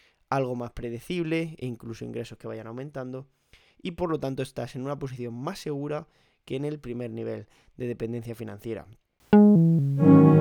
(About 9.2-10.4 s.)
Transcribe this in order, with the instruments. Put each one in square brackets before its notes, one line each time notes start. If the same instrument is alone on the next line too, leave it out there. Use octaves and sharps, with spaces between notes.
[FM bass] G#3
E3
C#3
[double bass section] G#2 D#3 F#3 C#4 [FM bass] E3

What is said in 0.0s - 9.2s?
algo más predecible e incluso ingresos que vayan aumentando y por lo tanto estás en una posición más segura que en el primer nivel de dependencia financiera.